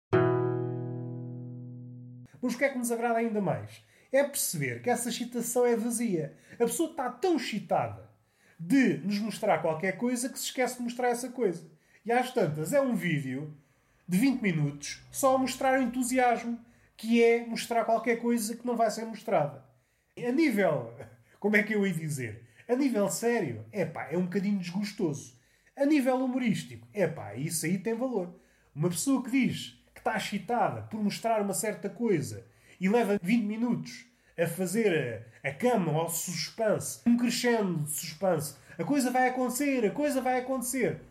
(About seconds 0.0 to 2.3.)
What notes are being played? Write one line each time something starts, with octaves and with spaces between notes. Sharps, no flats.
B2 E3